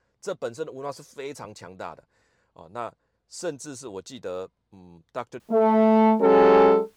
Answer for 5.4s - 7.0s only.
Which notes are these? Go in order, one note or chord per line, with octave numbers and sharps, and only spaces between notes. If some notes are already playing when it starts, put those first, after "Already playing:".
A3
F#3 G#3 C#4 G4 A4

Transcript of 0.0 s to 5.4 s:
这本身的文化是非常强大的哦。那 甚至是我记得，嗯，Dr.